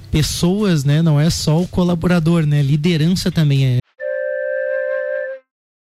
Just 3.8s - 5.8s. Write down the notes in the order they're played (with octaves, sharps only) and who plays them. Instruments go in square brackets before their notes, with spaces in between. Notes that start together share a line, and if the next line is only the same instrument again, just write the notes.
[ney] C5 [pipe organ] D5